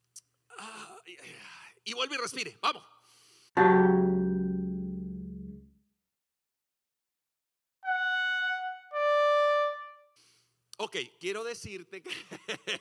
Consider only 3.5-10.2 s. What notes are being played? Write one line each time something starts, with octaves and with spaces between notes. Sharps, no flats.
C#2 F#3 F#4 G4 C#5 A5
F#5
D5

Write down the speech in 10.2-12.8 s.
Ok, quiero decirte que...